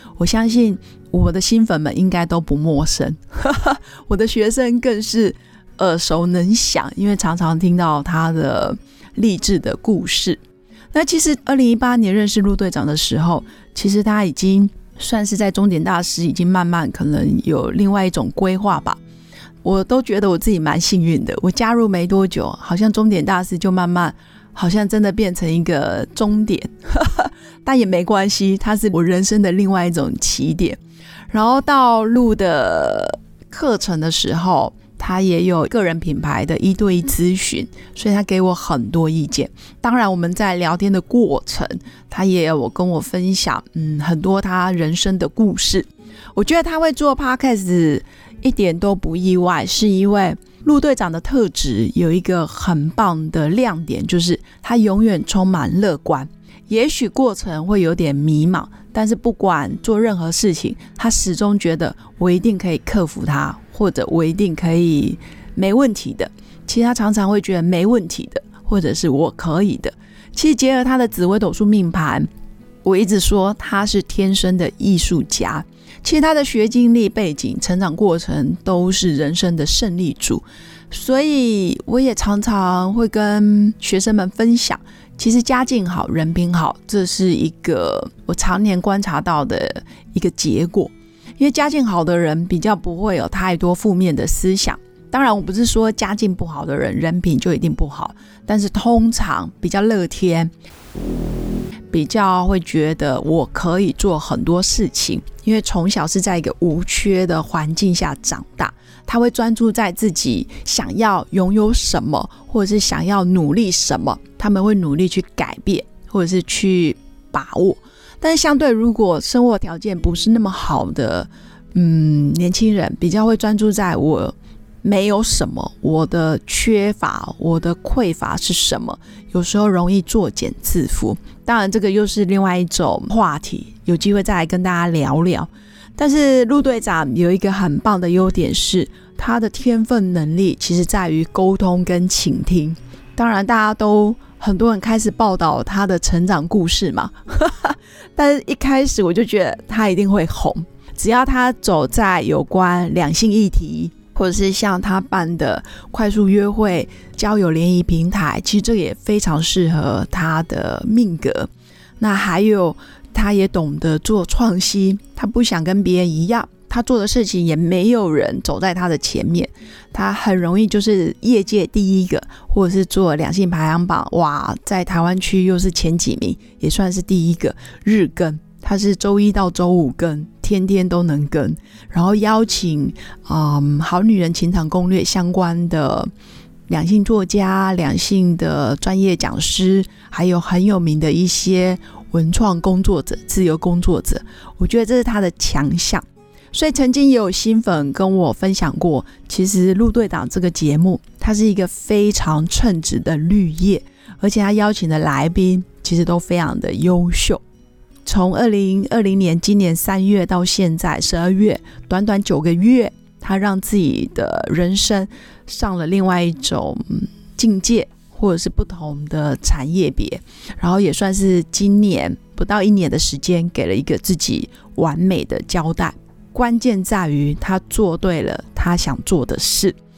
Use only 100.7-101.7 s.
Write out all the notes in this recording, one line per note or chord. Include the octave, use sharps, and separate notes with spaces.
E1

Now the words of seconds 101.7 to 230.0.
比较会觉得我可以做很多事情，因为从小是在一个无缺的环境下长大，他会专注在自己想要拥有什么，或者是想要努力什么，他们会努力去改变，或者是去把握。但是相对，如果生活条件不是那么好的，嗯，年轻人比较会专注在我。没有什么，我的缺乏，我的匮乏是什么？有时候容易作茧自缚。当然，这个又是另外一种话题，有机会再来跟大家聊聊。但是陆队长有一个很棒的优点是，他的天分能力其实在于沟通跟倾听。当然，大家都很多人开始报道他的成长故事嘛，但是一开始我就觉得他一定会红，只要他走在有关两性议题。或者是像他办的快速约会交友联谊平台，其实这也非常适合他的命格。那还有，他也懂得做创新，他不想跟别人一样，他做的事情也没有人走在他的前面，他很容易就是业界第一个，或者是做两性排行榜，哇，在台湾区又是前几名，也算是第一个日更。他是周一到周五更，天天都能跟，然后邀请嗯《好女人情场攻略》相关的两性作家、两性的专业讲师，还有很有名的一些文创工作者、自由工作者，我觉得这是他的强项。所以曾经也有新粉跟我分享过，其实陆队长这个节目，它是一个非常称职的绿叶，而且他邀请的来宾其实都非常的优秀。从二零二零年今年三月到现在十二月，短短九个月，他让自己的人生上了另外一种境界，或者是不同的产业别，然后也算是今年不到一年的时间，给了一个自己完美的交代。关键在于他做对了他想做的事，